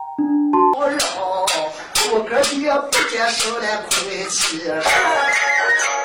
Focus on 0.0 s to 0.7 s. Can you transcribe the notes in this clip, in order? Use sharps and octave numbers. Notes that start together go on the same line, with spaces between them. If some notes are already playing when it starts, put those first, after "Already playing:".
Already playing: G5 A#5
D4
F#4 A5 C6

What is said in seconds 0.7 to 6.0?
人，我哥爹不接受了亏气，留